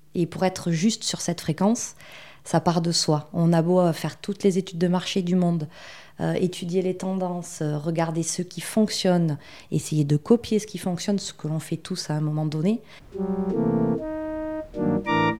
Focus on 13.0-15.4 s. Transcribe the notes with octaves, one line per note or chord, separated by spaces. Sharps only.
F#3 G3
C3 E3 A3 A#3
D#4
G2 D#3 F#3 A#3 D4
A2 E3 D4 A#4 A#5 D6